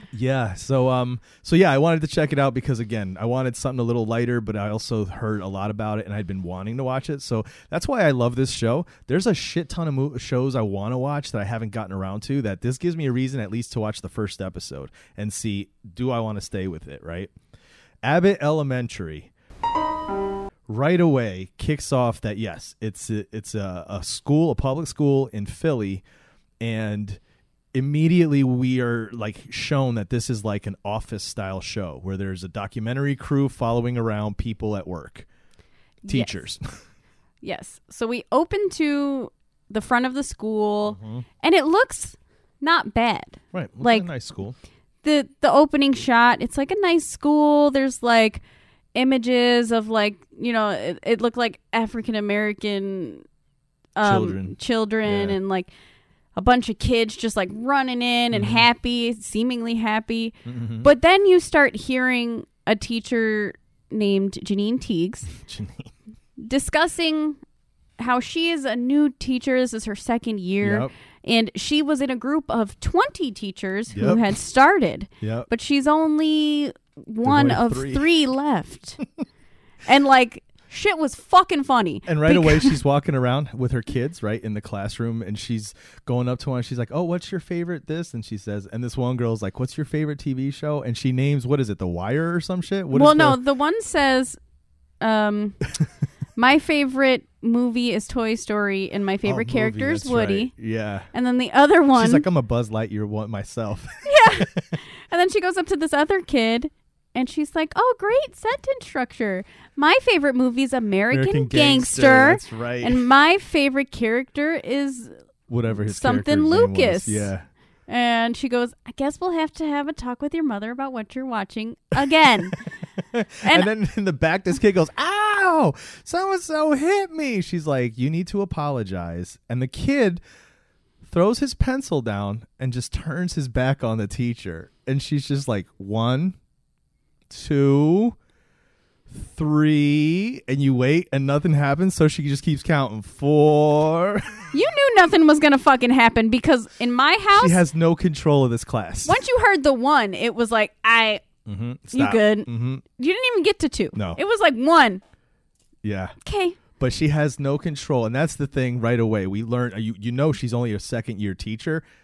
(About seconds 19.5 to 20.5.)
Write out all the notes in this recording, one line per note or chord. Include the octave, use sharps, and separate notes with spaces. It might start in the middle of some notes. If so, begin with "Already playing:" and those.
A#5
D#4 B5
G3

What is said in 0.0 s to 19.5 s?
Yeah. So um so yeah, I wanted to check it out because again, I wanted something a little lighter, but I also heard a lot about it and I'd been wanting to watch it. So that's why I love this show. There's a shit ton of mo- shows I want to watch that I haven't gotten around to that this gives me a reason at least to watch the first episode and see do I want to stay with it, right? Abbott Elementary